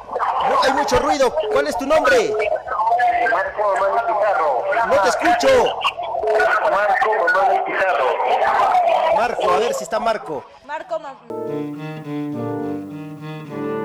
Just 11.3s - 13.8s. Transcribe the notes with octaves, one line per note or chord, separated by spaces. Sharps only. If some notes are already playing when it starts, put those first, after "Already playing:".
Already playing: A#2 A3 D#4 A4
D3
D#3
D3
A#2 D3 G3 A#3 D4
G2
D#3
D#3
A2 D3 G3 D4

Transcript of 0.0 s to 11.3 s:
hay mucho ruido. ¿Cuál es tu nombre? Marco Mamani Pizarro. No te escucho. Marco Mamani Pizarro. Marco, a ver si está Marco. Marco Ma-